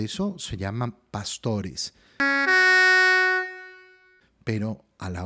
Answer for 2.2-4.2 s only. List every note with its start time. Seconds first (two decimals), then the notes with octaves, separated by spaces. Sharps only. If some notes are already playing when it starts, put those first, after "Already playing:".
Already playing: C#4
2.47 F#4